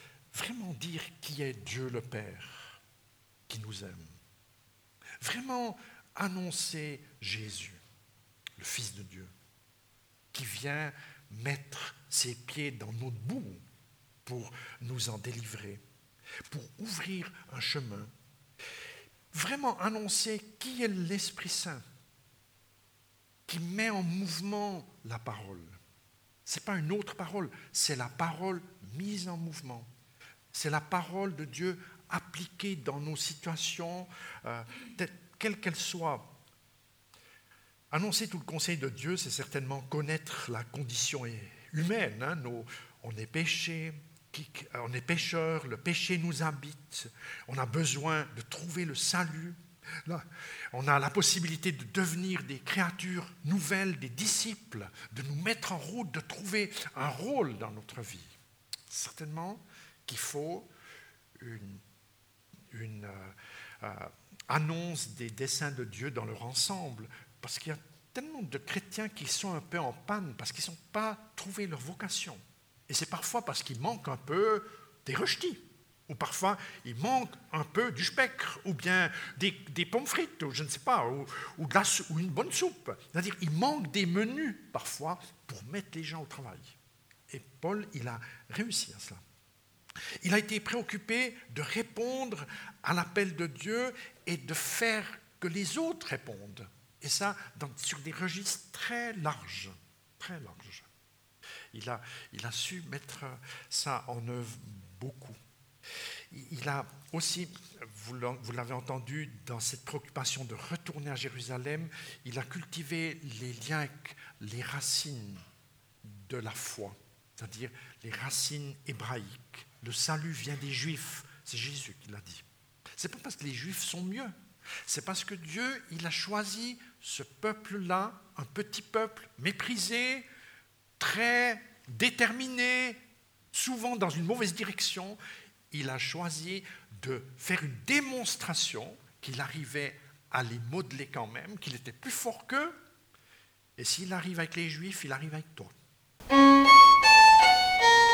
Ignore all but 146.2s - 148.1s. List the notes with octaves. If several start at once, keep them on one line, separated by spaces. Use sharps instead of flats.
C#4
C#6
A5
F#5
A#4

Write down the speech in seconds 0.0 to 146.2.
vraiment dire qui est Dieu le Père qui nous aime. Vraiment annoncer Jésus, le Fils de Dieu, qui vient mettre ses pieds dans notre boue pour nous en délivrer, pour ouvrir un chemin. Vraiment annoncer qui est l'Esprit Saint qui met en mouvement la parole. Ce n'est pas une autre parole, c'est la parole mise en mouvement. C'est la parole de Dieu appliquée dans nos situations, euh, quelles qu'elles soient. Annoncer tout le conseil de Dieu, c'est certainement connaître la condition humaine. Hein. on est péché, on est pécheur, le péché nous habite, on a besoin de trouver le salut. On a la possibilité de devenir des créatures nouvelles, des disciples, de nous mettre en route, de trouver un rôle dans notre vie. Certainement qu'il faut une, une euh, euh, annonce des desseins de Dieu dans leur ensemble, parce qu'il y a tellement de chrétiens qui sont un peu en panne, parce qu'ils n'ont pas trouvé leur vocation. Et c'est parfois parce qu'il manque un peu des rejetis, ou parfois il manque un peu du spectre, ou bien des, pommes frites, ou je ne sais pas, ou, une bonne soupe. C'est-à-dire il manque des menus parfois pour mettre les gens au travail. Et Paul, il a réussi à cela. Il a été préoccupé de répondre à l'appel de Dieu et de faire que les autres répondent. Et ça, sur des registres très larges, très larges. Il a, il a su mettre ça en œuvre beaucoup. Il a aussi, vous l'avez entendu, dans cette préoccupation de retourner à Jérusalem, il a cultivé les liens les racines de la foi, c'est-à-dire les racines hébraïques. Le salut vient des Juifs, c'est Jésus qui l'a dit. C'est pas parce que les Juifs sont mieux, c'est parce que Dieu, il a choisi ce peuple-là, un petit peuple méprisé, très déterminé, souvent dans une mauvaise direction, il a choisi de faire une démonstration qu'il arrivait à les modeler quand même, qu'il était plus fort qu'eux. Et s'il arrive avec les Juifs, il arrive avec toi